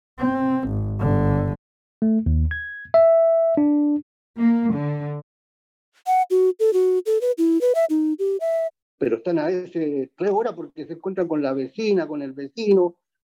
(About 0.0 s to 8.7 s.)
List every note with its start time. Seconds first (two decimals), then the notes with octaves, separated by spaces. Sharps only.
0.19 C4
0.68 G#1
0.99 G1 D3
2.02 A3
2.26 D#2
2.51 G#6
2.94 E5
3.57 D4
4.39 A#3
4.73 D3
6.07 F#5
6.30 F#4
6.60 A4
6.73 F#4
7.06 A4
7.21 B4
7.38 E4
7.61 B4
7.75 E5
7.90 D#4
8.19 G4
8.41 E5